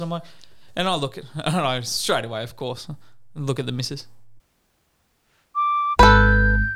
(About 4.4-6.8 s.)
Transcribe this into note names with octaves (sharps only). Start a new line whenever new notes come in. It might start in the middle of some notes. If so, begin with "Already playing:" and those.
D6
G#1 A4 B4 G6